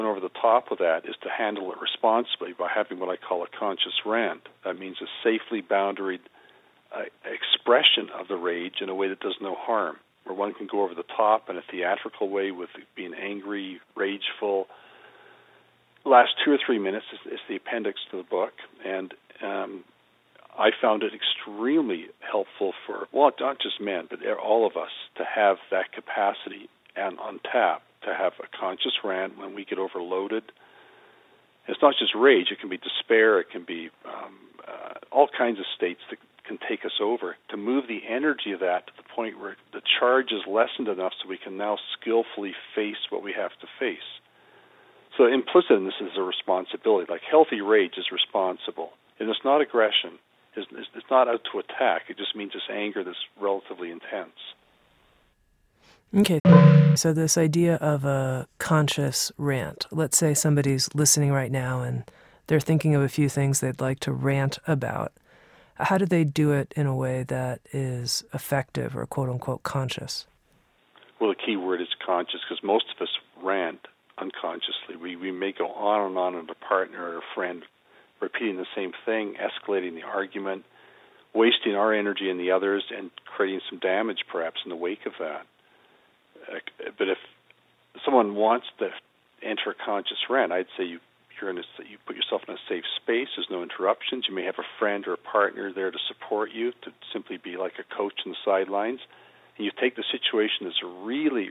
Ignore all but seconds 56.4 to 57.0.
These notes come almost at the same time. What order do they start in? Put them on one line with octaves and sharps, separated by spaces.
F3 D#3 D3